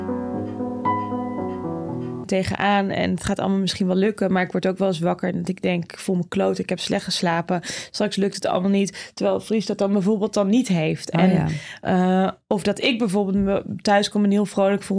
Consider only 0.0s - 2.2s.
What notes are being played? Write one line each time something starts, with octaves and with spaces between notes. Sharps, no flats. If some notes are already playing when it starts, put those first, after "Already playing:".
Already playing: F#2 G#3
B3
G#2
B3
G#2 B5
B3
F#2
E3
B2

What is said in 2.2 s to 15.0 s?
tegenaan. En het gaat allemaal misschien wel lukken. Maar ik word ook wel eens wakker en dat ik denk, ik voel me kloot, ik heb slecht geslapen. Straks lukt het allemaal niet. Terwijl Fries dat dan bijvoorbeeld dan niet heeft. Oh, en, ja. uh, of dat ik bijvoorbeeld thuis kom en heel vrolijk voel.